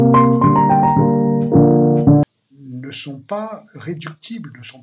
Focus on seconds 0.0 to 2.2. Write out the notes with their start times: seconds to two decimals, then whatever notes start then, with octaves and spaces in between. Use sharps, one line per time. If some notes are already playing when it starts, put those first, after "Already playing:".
Already playing: C3 A#3
0.14 C6
0.41 D3 G3 A#3 C6
0.56 A#5
0.69 G5
0.83 A#5
0.96 D3 G3 A#3
1.52 D3 F3 A#3
2.07 D3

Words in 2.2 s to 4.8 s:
ne sont pas réductibles, ne sont